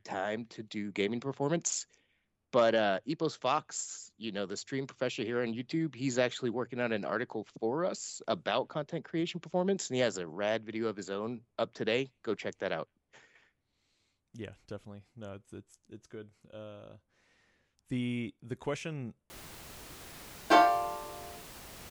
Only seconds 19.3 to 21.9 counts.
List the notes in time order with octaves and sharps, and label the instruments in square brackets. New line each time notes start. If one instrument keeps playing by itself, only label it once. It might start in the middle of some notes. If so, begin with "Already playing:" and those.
[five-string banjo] F4 G4 A4 D5 F5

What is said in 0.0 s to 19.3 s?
time to do gaming performance. But uh, EposVox, you know, the stream professor here on YouTube, he's actually working on an article for us about content creation performance, and he has a rad video of his own up today. Go check that out. Yeah, definitely. No, it's it's it's good. Uh, the the question